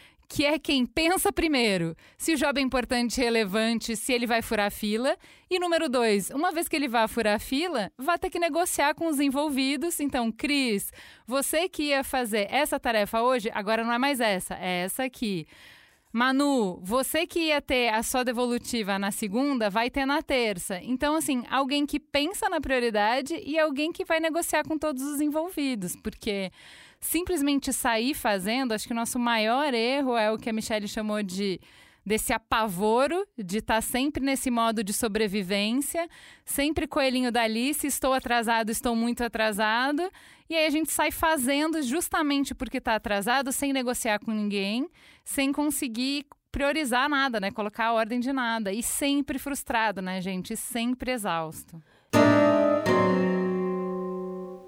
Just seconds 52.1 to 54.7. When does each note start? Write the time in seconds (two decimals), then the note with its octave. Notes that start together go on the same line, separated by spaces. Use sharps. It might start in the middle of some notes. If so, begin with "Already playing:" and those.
52.13 G#3 D4 D#4 E5
52.86 F#3 C4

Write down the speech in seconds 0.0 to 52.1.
Que é quem pensa primeiro se o job é importante relevante, se ele vai furar a fila. E número dois, uma vez que ele vá furar a fila, vai ter que negociar com os envolvidos. Então, Cris, você que ia fazer essa tarefa hoje, agora não é mais essa, é essa aqui. Manu, você que ia ter a sua devolutiva na segunda, vai ter na terça. Então, assim, alguém que pensa na prioridade e alguém que vai negociar com todos os envolvidos, porque simplesmente sair fazendo, acho que o nosso maior erro é o que a Michelle chamou de desse apavoro de estar tá sempre nesse modo de sobrevivência, sempre coelhinho da Alice, estou atrasado, estou muito atrasado, e aí a gente sai fazendo justamente porque está atrasado, sem negociar com ninguém, sem conseguir priorizar nada, né? Colocar a ordem de nada. E sempre frustrado, né, gente? E sempre exausto.